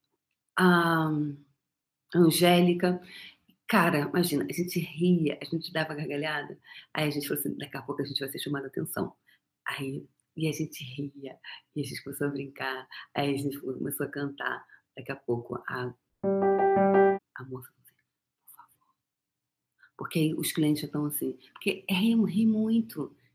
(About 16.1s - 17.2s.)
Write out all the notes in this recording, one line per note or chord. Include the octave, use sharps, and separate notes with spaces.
G3
G4
G4
G3
G4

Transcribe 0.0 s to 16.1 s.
a Angélica, Cara, imagina, a gente ria, a gente dava gargalhada, aí a gente falou assim, daqui a pouco a gente vai ser chamada atenção. Aí, e a gente ria, e a gente começou a brincar, aí a gente começou a cantar. Daqui a pouco a,